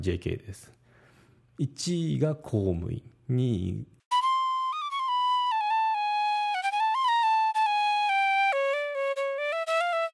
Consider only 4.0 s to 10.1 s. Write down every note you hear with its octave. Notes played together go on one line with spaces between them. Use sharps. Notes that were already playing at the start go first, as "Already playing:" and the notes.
B5
C6
D#6
D6
C#6
C6
B5
A5
G#5
A5
G#5
F#5
G5
G#5
A5
C6
B5
A#5
A5
A5
G#5
G5
C#5
D5
C#5
C#5
D5
E5
E5
F5
E5